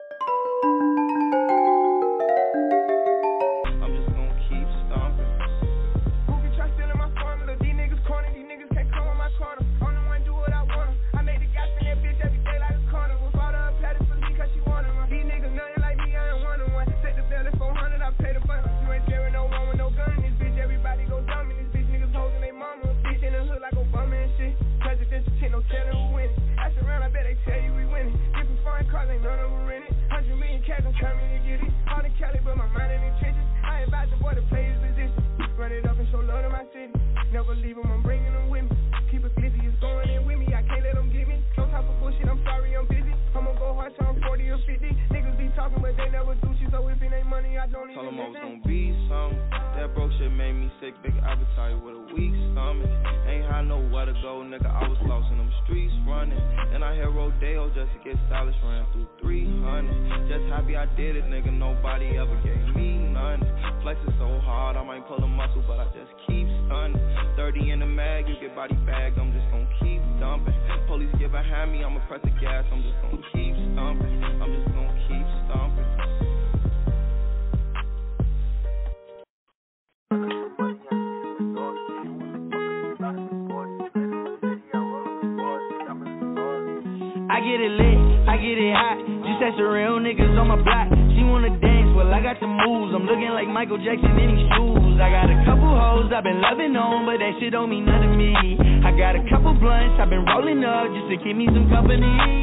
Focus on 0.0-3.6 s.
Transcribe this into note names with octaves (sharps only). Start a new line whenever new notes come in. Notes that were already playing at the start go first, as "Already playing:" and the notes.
Already playing: D5
D5
C6
B4 B5
B4
D4 B5
D4
D4 A5
A#5
D4
A5
C5 G#5
F#4 G5
G#5
F#4 G5
F#4
A#4
A#4 E5
F5
C#5 F#5
D4
G4 F5
G4 E5
G4 F5
G4 A5
C#5 A#5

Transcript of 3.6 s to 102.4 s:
I'm just gonna keep stomping. turnover in it. Hundred million cash, I'm coming to get it. All in Cali, but my mind in the trenches. I advise the boy to play his position. Run it up and show love to my city. Never leave him, I'm bringing talking but they never do shit So if it ain't money, I don't Told even him I was gonna be something. That broke shit made me sick, big appetite with a weak stomach. Ain't had nowhere to go, nigga, I was lost in them streets running. And I hit Rodeo just to get stylish, ran through 300 Just happy I did it, nigga, nobody ever gave me none. Flexing so hard, I might pull a muscle, but I just keep stunning. 30 in the mag, you get body bagged, I'm just gonna keep dumping. Police get behind me, I'ma press the gas, I'm just gonna keep stomping get it lit, I get it hot. Just as the real niggas on my block. She wanna dance, well I got the moves. I'm looking like Michael Jackson in these shoes. I got a couple hoes I've been loving on But that shit don't mean nothing to me. I got a couple blunts I've been rolling up Just to keep me some company.